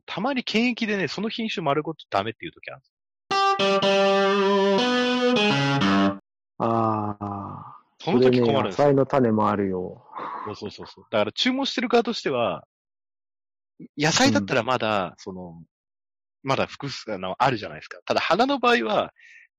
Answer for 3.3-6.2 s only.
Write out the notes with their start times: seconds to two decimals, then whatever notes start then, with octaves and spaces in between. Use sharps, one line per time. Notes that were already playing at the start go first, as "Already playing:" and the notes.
3.31 G4
3.60 G3
3.83 G3
4.78 B3
5.36 G#3
5.51 C#3
5.81 G2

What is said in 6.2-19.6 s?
ああ。その時困るん野ですよ。菜の種もあるよ。そうそうそうそう。だから注文してる側としては、野菜だったらまだ、その、まだ複数、あの、あるじゃないですか。ただ花の場合は、